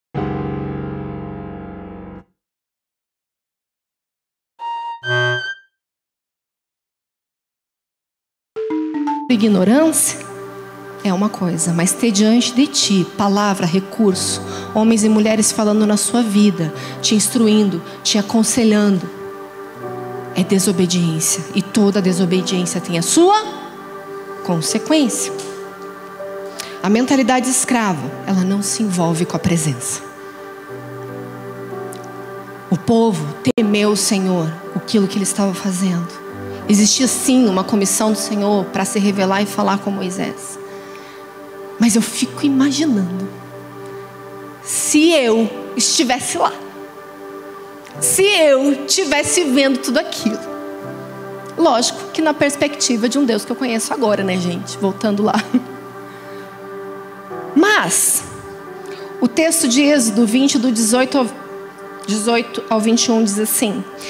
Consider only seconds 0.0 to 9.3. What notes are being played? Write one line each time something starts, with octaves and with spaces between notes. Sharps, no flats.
F#1 C#2 D#3 G#3 G4 F#5
A#5
B2 G6
A4
D#4
D4
A5